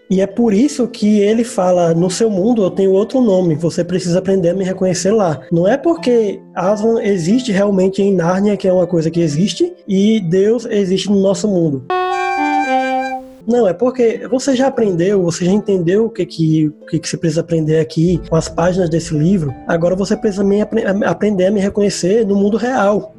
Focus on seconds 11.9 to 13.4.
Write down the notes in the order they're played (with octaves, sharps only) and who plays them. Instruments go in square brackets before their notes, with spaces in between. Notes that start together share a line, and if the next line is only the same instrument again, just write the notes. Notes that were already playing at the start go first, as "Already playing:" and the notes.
Already playing: [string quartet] F#4
[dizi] G5
[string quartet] D4
C4